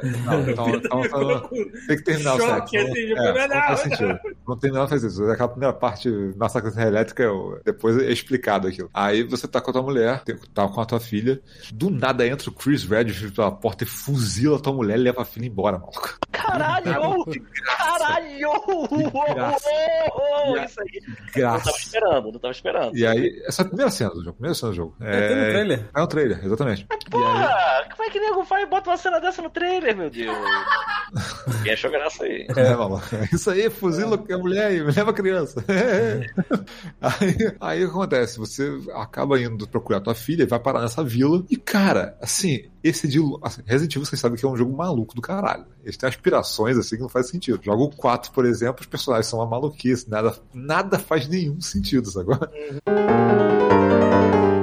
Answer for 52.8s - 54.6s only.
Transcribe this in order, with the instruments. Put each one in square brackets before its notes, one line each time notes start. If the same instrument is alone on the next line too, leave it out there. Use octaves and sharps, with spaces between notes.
[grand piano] G#3 [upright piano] G4
[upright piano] G#4
[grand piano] A#2 [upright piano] A4
[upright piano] G4
[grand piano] G#3 [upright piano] F#4
[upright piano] D#4
[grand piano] G#3 [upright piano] F#4
[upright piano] B4
[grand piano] G2 [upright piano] A#4
[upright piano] C5
[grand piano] A#3 [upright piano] D5
[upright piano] D#5
[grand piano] G2 [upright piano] B4
[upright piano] A4
[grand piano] G2 [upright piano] G#4
[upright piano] G4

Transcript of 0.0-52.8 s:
não, então, então, então, tem que terminar o Choque, sexo. assim, Não, de é, primeira- não faz sentido. Não tem nada a fazer isso. Aquela primeira parte, massacre elétrica, eu- depois é explicado aquilo. Aí você tá com a tua mulher, tá com a tua filha, do nada entra o Chris Redfield pela porta e fuzila a tua mulher e leva a filha embora, maluco. Caralho! Caralho! graça. Isso aí. Não tava Graça. esperando, não tava esperando. E aí, essa é a primeira cena do jogo, primeira cena do jogo. É, tem no trailer. É um trailer, exatamente. E aí, Porra, como é que nego vai e bota uma cena dessa no trailer, meu Deus? Quem achou graça aí? É, maluco. É Isso aí, fuzila a mulher e leva a criança. aí, aí o que acontece? Você acaba indo procurar tua filha e vai parar nessa vila. E, cara, assim, esse de. Assim, Resident Evil, vocês sabem que é um jogo maluco do caralho. Eles têm assim que não faz sentido. Jogo 4, por exemplo, os personagens são uma maluquice, nada, nada faz nenhum sentido, agora.